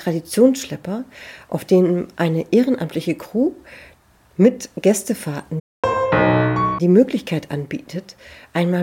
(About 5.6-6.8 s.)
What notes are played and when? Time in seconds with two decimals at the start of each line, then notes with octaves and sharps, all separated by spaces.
5.84 C5
6.12 B1
6.56 C#6